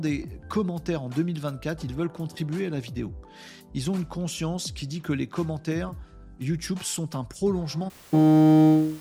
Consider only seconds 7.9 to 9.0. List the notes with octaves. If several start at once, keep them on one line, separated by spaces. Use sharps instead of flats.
D#3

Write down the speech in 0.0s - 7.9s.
des commentaires en 2024, ils veulent contribuer à la vidéo. Ils ont une conscience qui dit que les commentaires YouTube sont un prolongement